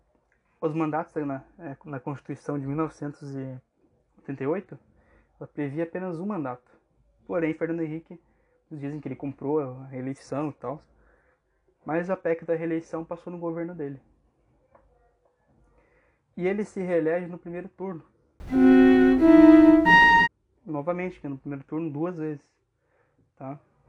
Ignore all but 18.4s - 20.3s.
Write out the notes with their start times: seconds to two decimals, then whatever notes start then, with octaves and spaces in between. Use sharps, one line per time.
18.51 C4 F#4
19.20 D#4 E4
19.87 A#5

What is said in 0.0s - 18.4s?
os mandatos na, é, na Constituição de 1988, ela previa apenas um mandato. Porém, Fernando Henrique, dizem que ele comprou a reeleição e tal. Mas a PEC da reeleição passou no governo dele. E ele se reelege no primeiro turno.